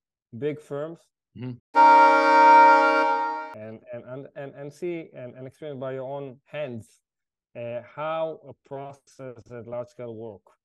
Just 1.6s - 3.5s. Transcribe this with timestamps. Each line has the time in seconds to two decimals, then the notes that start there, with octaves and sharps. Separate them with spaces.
1.75 C#4 D#4 A#4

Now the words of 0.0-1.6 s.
big firms mm-hmm.